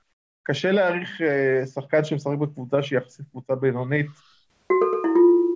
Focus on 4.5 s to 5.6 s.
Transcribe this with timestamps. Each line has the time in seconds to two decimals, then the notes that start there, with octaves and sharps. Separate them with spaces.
4.70 F#4
4.81 A4
4.93 A4
5.04 E4
5.15 F4